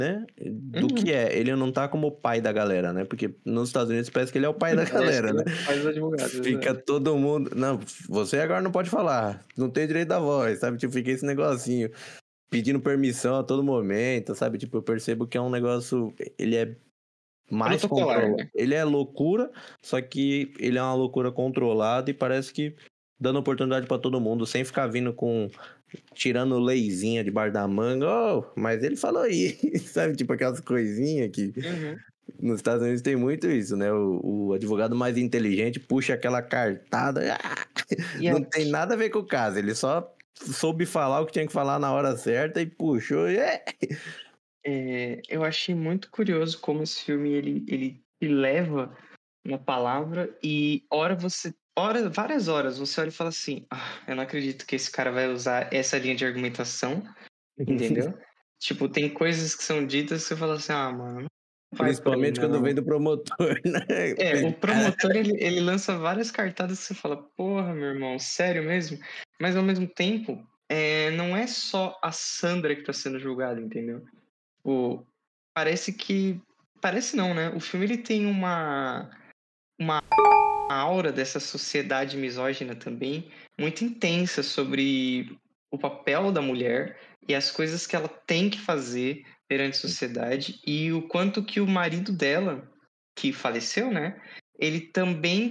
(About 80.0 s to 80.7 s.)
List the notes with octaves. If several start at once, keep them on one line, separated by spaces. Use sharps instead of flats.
A5
G#4
G#5
A5